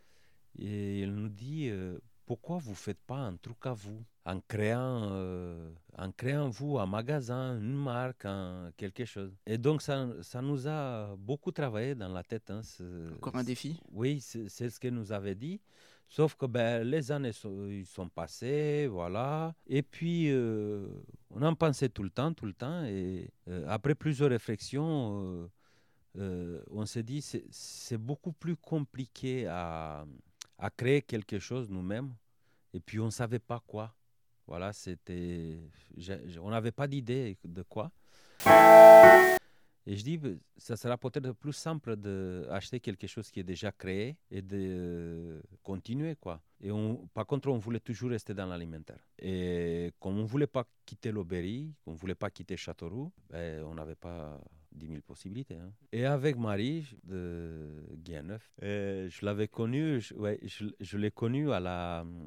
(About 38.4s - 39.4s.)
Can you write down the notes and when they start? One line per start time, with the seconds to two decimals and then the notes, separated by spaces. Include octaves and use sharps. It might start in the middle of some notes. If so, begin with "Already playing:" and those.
38.46 E3 A3 C#5 E5 G5
39.03 F#4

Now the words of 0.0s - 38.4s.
Et il nous dit, euh, pourquoi vous ne faites pas un truc à vous? En créant, euh, en créant vous un magasin, une marque, quelque chose. Et donc ça, ça, nous a beaucoup travaillé dans la tête. Hein, Encore un défi? Oui, c'est ce qu'elle nous avait dit. Sauf que ben, les années sont, ils sont passées, voilà. Et puis, euh, on en pensait tout le temps, tout le temps. Et euh, après plusieurs réflexions, on s'est dit c'est beaucoup plus compliqué à à créer quelque chose nous-mêmes. Et puis on ne savait pas quoi. Voilà, c'était. On n'avait pas d'idée de quoi.